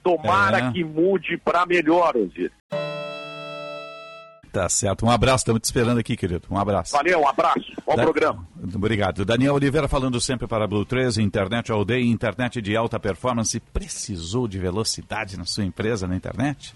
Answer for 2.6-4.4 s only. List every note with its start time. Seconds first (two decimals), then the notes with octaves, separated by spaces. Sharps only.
2.72 D3 D#3 F#3 D5 E5